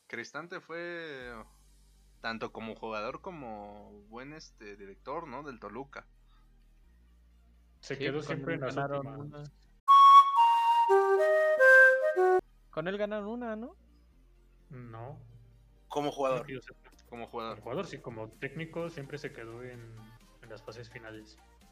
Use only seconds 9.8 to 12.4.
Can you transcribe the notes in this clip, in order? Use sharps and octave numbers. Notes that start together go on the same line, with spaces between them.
C#6
A#5
G4
D#5
C5
D#5
F#4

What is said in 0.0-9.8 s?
Cristante fue tanto como jugador como buen este director, ¿no? Del Toluca. Se Sí, quedó siempre en las ganaron últimas. una.